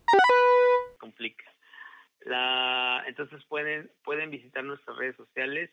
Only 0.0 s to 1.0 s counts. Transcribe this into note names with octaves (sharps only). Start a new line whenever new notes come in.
A#5
G4
F#5
B5
B4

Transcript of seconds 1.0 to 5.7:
complica. La, entonces pueden pueden visitar nuestras redes sociales,